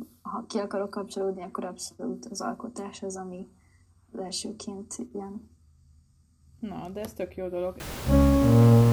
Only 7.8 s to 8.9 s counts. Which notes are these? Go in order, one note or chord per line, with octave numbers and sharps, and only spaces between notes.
C#2 C#4
A#2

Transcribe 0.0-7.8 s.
ha ki akarok kapcsolódni, akkor abszolút az alkotás az, ami az elsőként jön. Na, de ez tök jó dolog.